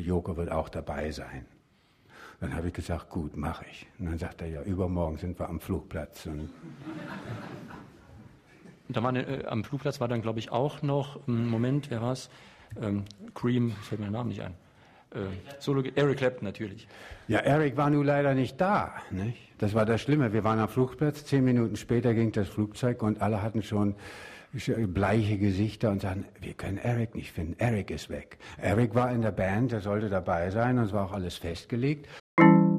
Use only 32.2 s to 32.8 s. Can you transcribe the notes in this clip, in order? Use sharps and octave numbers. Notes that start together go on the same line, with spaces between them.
E3 G3 C#4 E4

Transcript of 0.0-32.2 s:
Joko wird auch dabei sein. Dann habe ich gesagt, gut, mache ich. Und dann sagt er, ja, übermorgen sind wir am Flugplatz. Und da war äh, am Flugplatz war dann, glaube ich, auch noch, ähm, Moment, wer war's? Ähm, Cream, fällt mir der Name nicht ein. Äh, Solo, Eric Clapton natürlich. Ja, Eric war nun leider nicht da. Nicht? Das war das Schlimme. Wir waren am Flugplatz, zehn Minuten später ging das Flugzeug und alle hatten schon bleiche Gesichter und sagten, wir können Eric nicht finden, Eric ist weg. Eric war in der Band, er sollte dabei sein und es war auch alles festgelegt